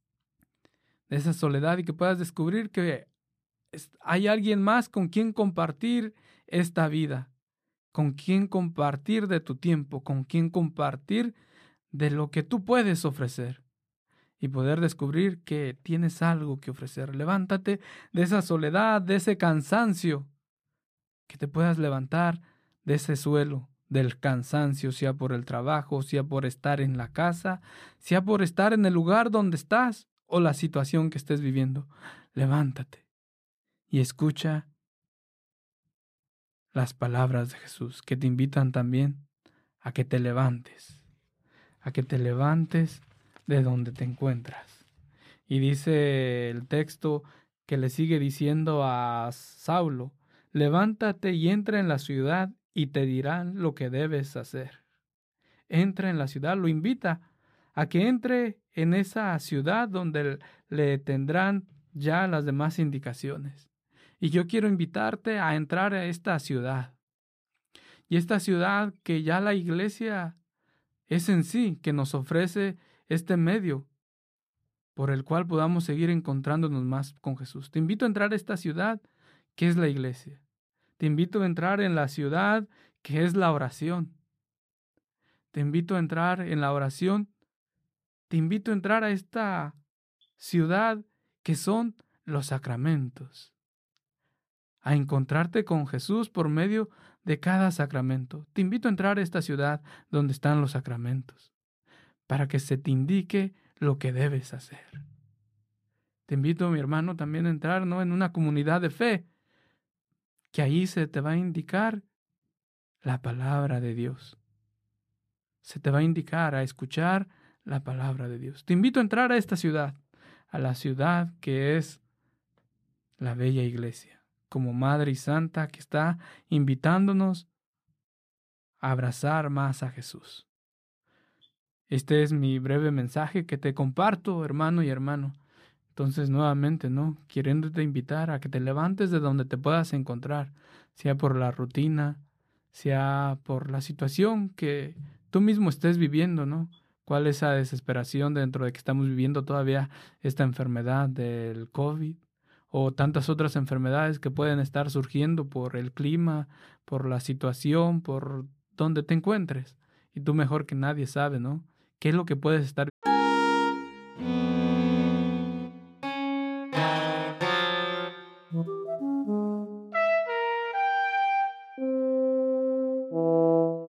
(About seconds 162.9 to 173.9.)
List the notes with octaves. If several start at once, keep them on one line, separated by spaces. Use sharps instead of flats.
C#2 A#4 G#5
F2 B3
C#4
D#3 E3 C4
F3 F#3
E3
G4
E5
C#4
G#3
E5
A#4
G5
C4
E3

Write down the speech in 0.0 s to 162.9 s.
de esa soledad y que puedas descubrir que hay alguien más con quien compartir esta vida, con quien compartir de tu tiempo, con quien compartir de lo que tú puedes ofrecer y poder descubrir que tienes algo que ofrecer. Levántate de esa soledad, de ese cansancio, que te puedas levantar de ese suelo, del cansancio, sea por el trabajo, sea por estar en la casa, sea por estar en el lugar donde estás o la situación que estés viviendo. Levántate y escucha las palabras de Jesús que te invitan también a que te levantes, a que te levantes de donde te encuentras. Y dice el texto que le sigue diciendo a Saulo, levántate y entra en la ciudad y te dirán lo que debes hacer. Entra en la ciudad, lo invita a que entre en esa ciudad donde le tendrán ya las demás indicaciones. Y yo quiero invitarte a entrar a esta ciudad. Y esta ciudad que ya la iglesia es en sí, que nos ofrece este medio por el cual podamos seguir encontrándonos más con Jesús. Te invito a entrar a esta ciudad que es la iglesia. Te invito a entrar en la ciudad que es la oración. Te invito a entrar en la oración. Te invito a entrar a esta ciudad que son los sacramentos. A encontrarte con Jesús por medio de cada sacramento. Te invito a entrar a esta ciudad donde están los sacramentos, para que se te indique lo que debes hacer. Te invito, mi hermano, también a entrar ¿no? en una comunidad de fe, que ahí se te va a indicar la palabra de Dios. Se te va a indicar a escuchar la palabra de Dios. Te invito a entrar a esta ciudad, a la ciudad que es la bella iglesia, como Madre y Santa que está invitándonos a abrazar más a Jesús. Este es mi breve mensaje que te comparto, hermano y hermano. Entonces, nuevamente, ¿no? Queriéndote invitar a que te levantes de donde te puedas encontrar, sea por la rutina, sea por la situación que tú mismo estés viviendo, ¿no? ¿Cuál es esa desesperación dentro de que estamos viviendo todavía esta enfermedad del COVID? o tantas otras enfermedades que pueden estar surgiendo por el clima, por la situación, por donde te encuentres. Y tú mejor que nadie sabe, ¿no? Qué es lo que puedes estar